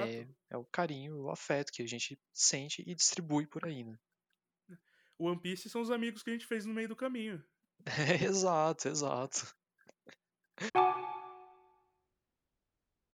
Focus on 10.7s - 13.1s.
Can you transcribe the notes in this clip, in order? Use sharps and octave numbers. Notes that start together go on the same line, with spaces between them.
F#4 F#5 G#5 A5 D6